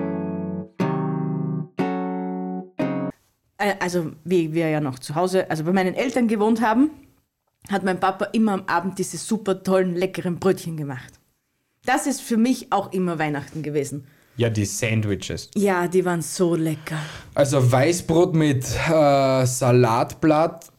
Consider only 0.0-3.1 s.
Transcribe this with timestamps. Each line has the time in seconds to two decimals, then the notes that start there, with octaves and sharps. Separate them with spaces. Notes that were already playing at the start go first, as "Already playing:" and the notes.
Already playing: F#2 E3 A3 C#4
0.80 C3 D#3 F#3
1.79 F#3 C#4 F#4 A4
2.79 C#3 F#3 C4 D#4